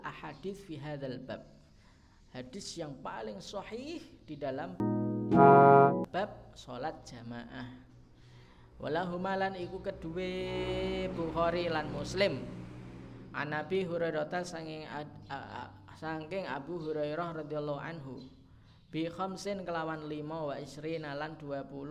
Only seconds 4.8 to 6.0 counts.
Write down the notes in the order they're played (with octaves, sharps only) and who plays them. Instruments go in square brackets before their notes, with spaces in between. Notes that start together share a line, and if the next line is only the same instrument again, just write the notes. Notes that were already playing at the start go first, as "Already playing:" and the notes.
Already playing: [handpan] A#2 G#3 B3 D#4
[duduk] C#3 [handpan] F#3 B3 E4 G#4